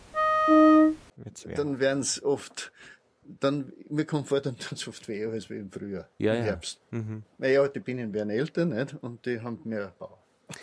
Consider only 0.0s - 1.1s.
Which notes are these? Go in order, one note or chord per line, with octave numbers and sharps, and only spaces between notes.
D#5
D#4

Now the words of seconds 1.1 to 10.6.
dann werden es oft dann, mir kommt vor, dann tut's oft weh als wie im Frühjahr, ja, im Herbst. Ja. Mhm. Naja, die Bienen werden älter, nicht? Und die haben mehr Bau.